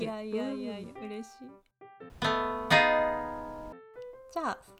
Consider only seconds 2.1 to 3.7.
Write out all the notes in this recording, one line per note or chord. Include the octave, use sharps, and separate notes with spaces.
A3 B3
B3 D#4 F4 G#4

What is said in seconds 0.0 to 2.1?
いやいやいやいや嬉しい